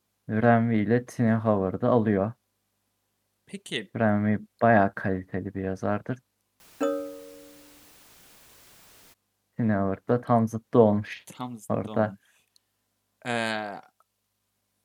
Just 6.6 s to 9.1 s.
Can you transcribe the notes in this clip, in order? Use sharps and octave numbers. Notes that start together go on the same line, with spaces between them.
D4 A#4 C#5 D#6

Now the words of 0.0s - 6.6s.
Renvi ile Tini Howard'ı alıyor. Peki Renvi bayağı kaliteli bir yazardır.